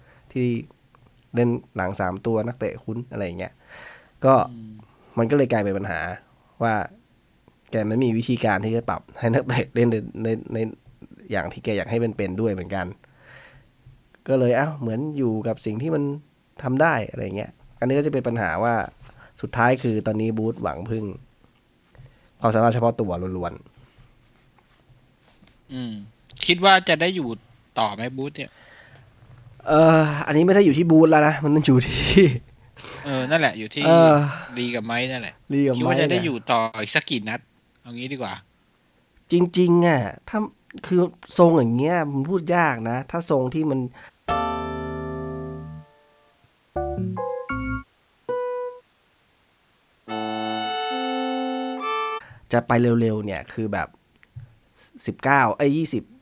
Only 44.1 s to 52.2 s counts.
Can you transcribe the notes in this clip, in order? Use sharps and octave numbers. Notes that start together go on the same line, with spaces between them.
D#2 C3 A4 D5 F5
D2 F4 D5 F#5
A2 F#3
B4 C5 G#5 C6
A#1 A2 C4 C#6 F6 C#7
B4
A2 A4 F#5
C4
A4 D6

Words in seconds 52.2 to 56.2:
จะไปเร็วๆเนี่ย คือแบบสิบเก้าไอ้ยี่สิบ